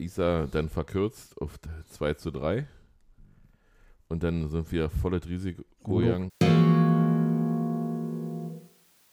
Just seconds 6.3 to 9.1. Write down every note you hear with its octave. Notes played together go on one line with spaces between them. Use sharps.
E3 F3 G#3 A#3 F#4 C#5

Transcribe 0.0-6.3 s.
Isa dann verkürzt auf 2 zu 3. Und dann sind wir volles Risiko gegangen.